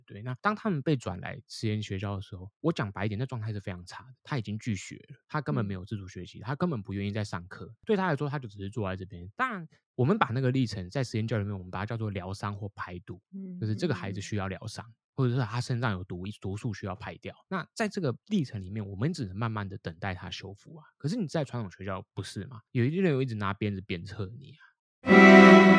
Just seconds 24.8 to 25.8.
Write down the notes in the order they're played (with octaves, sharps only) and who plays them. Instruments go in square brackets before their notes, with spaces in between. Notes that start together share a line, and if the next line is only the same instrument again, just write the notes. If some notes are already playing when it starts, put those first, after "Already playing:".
[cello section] F3 G3 C4 E4 F#4 E5